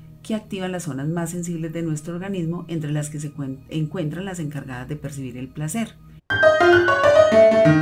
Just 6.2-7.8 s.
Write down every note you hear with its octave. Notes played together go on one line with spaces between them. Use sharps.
G6
D#5
F4
F#6
C#5
D5
D#5
A3
A3
D#3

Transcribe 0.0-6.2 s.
que activan las zonas más sensibles de nuestro organismo, entre las que se encuentran las encargadas de percibir el placer.